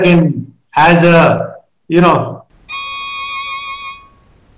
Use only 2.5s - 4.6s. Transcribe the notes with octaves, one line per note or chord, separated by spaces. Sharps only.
C#6 D#6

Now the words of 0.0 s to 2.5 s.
can has a you know